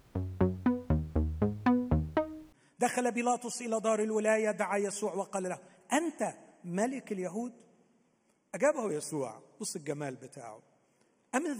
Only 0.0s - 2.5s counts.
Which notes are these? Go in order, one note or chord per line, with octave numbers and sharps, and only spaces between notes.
F#2
F#2
B3
D#2
D#2
G#2
B3
D#2
D#4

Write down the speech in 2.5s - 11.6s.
دخل بيلاطس إلى دار الولاية دعا يسوع وقال له أنت ملك اليهود؟ أجابه يسوع بص الجمال بتاعه. أم